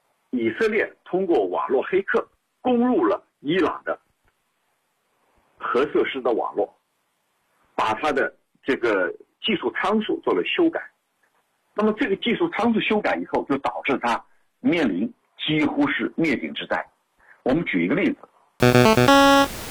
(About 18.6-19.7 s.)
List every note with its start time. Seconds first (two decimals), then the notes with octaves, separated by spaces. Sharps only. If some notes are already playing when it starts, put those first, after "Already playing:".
18.62 B2
18.74 B2
18.85 A3
18.97 B2
19.08 C#4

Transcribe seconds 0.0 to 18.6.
以色列通过网络黑客攻入了伊朗的核设施的网络，把它的这个技术参数做了修改。那么这个技术参数修改以后，就导致它面临。几乎是灭顶之灾。我们举一个例子，